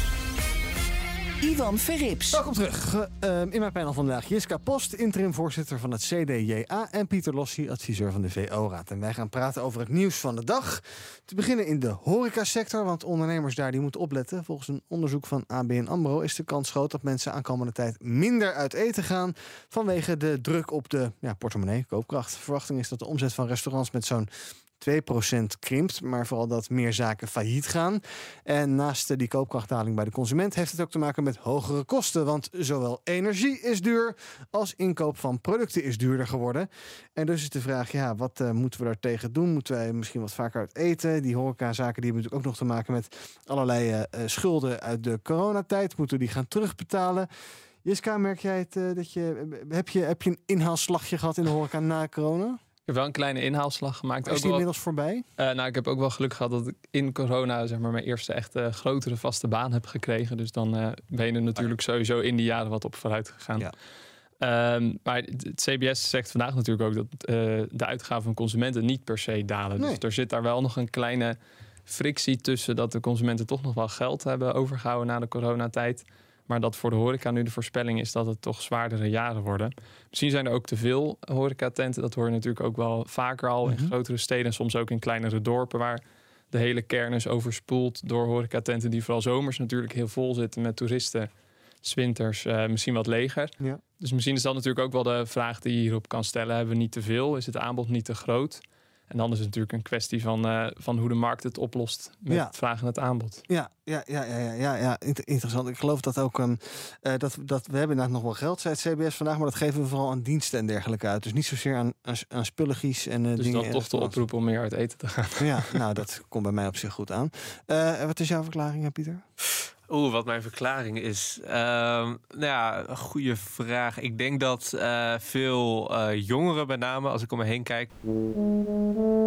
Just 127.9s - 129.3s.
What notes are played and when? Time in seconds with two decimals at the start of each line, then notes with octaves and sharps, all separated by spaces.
128.05 A2
128.35 G#3
128.66 G#3
128.95 A3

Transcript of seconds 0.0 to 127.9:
Ivan Verrips. Welkom terug. Uh, in mijn panel vandaag Jiska Post, interim voorzitter van het CDJA... en Pieter Lossi, adviseur van de VO-raad. En wij gaan praten over het nieuws van de dag. Te beginnen in de horecasector, want ondernemers daar die moeten opletten. Volgens een onderzoek van ABN AMRO is de kans groot... dat mensen aankomende tijd minder uit eten gaan... vanwege de druk op de ja, portemonnee, koopkracht. De verwachting is dat de omzet van restaurants met zo'n 2% krimpt, maar vooral dat meer zaken failliet gaan. En naast die koopkrachtdaling bij de consument heeft het ook te maken met hogere kosten. Want zowel energie is duur als inkoop van producten is duurder geworden. En dus is de vraag, ja, wat uh, moeten we daar tegen doen? Moeten wij misschien wat vaker uit eten? Die horecazaken die hebben natuurlijk ook nog te maken met allerlei uh, schulden uit de coronatijd. Moeten we die gaan terugbetalen? Jiska, merk jij het dat je heb, je heb je een inhaalslagje gehad in de horeca na corona? Ik heb wel een kleine inhaalslag gemaakt. Is die wel, inmiddels voorbij? Uh, nou, ik heb ook wel geluk gehad dat ik in corona zeg maar, mijn eerste echte grotere vaste baan heb gekregen. Dus dan uh, ben je er natuurlijk sowieso in die jaren wat op vooruit gegaan. Ja. Um, maar het CBS zegt vandaag natuurlijk ook dat uh, de uitgaven van consumenten niet per se dalen. Nee. Dus er zit daar wel nog een kleine frictie tussen dat de consumenten toch nog wel geld hebben overgehouden na de coronatijd. Maar dat voor de horeca nu de voorspelling is dat het toch zwaardere jaren worden. Misschien zijn er ook te veel horecatenten. Dat hoor je natuurlijk ook wel vaker al in mhm. grotere steden. En soms ook in kleinere dorpen waar de hele kern is overspoeld door horecatenten die vooral zomers natuurlijk heel vol zitten met toeristen. Swinters uh, misschien wat leger. Ja. Dus misschien is dat natuurlijk ook wel de vraag die je hierop kan stellen. Hebben we niet te veel? Is het aanbod niet te groot? En dan is het natuurlijk een kwestie van, uh, van hoe de markt het oplost met het vraag en het aanbod. Ja, ja, ja, ja, ja, ja. interessant. Ik geloof dat ook um, uh, dat, dat we hebben nog wel geld, zei het CBS vandaag, maar dat geven we vooral aan diensten en dergelijke uit. Dus niet zozeer aan, aan, aan en uh, dus dingen. Dus dan toch de oproep om meer uit eten te gaan. Ja, nou dat komt bij mij op zich goed aan. wat is jouw verklaring, Pieter? Oeh, wat mijn verklaring is. Uh, nou ja, een goede vraag. Ik denk dat uh, veel uh, jongeren, met name als ik om me heen kijk,